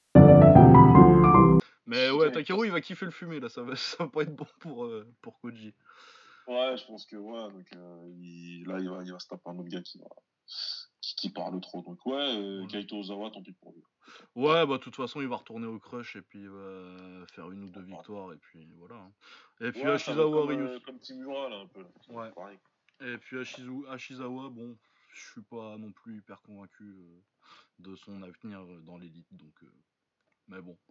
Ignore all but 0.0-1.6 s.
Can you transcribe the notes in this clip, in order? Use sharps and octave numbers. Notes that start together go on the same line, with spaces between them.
G1 F2 D3 D5
D5
E5
E1 D2 C3 F3 G5
B5
D2 D3 F3 C6
D6
C2 C3 E3 C6